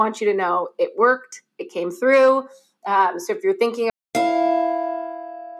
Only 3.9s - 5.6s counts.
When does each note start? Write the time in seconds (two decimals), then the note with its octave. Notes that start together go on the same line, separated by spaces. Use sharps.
4.15 E4 F5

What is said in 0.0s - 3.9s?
want you to know it worked, it came through. Um, so if you're thinking